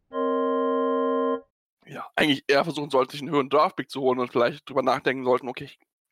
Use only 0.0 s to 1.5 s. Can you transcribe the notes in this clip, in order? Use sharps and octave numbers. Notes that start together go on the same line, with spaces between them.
C4 A#4 C#5 D#5 C6